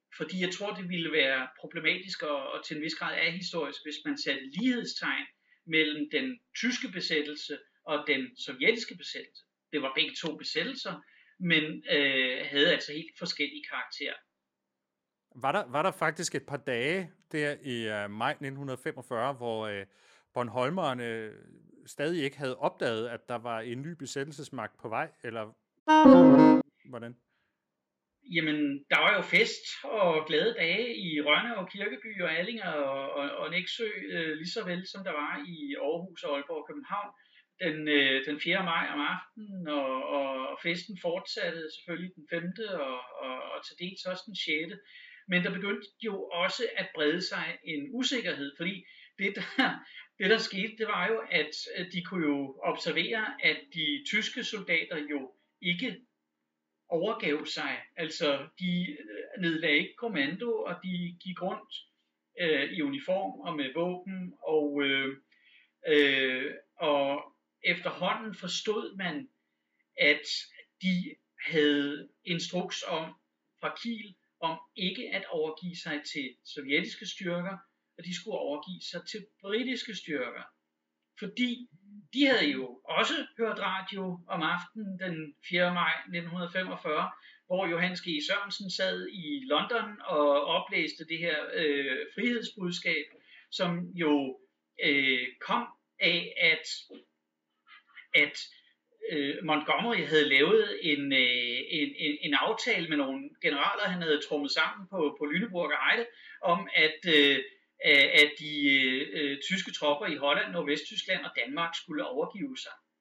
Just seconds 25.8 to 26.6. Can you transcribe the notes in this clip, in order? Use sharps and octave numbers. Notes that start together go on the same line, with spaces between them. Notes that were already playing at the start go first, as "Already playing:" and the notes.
D#4
C4 C#4
F3
D#3
C#3
D#3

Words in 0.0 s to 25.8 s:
fordi jeg tror, det ville være problematisk og, og til en vis grad ahistorisk, hvis man satte lighedstegn mellem den tyske besættelse og den sovjetiske besættelse. Det var begge to besættelser, men øh, havde altså helt forskellige karakterer. Var der, var der faktisk et par dage der i uh, maj 1945, hvor uh, Bornholmerne stadig ikke havde opdaget, at der var en ny besættelsesmagt på vej, eller